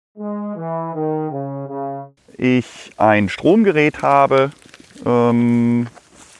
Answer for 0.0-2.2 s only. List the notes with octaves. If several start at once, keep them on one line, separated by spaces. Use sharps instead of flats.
G#3
E3
D#3
C#3
C#3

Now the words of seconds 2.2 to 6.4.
ich ein Stromgerät habe, ähm,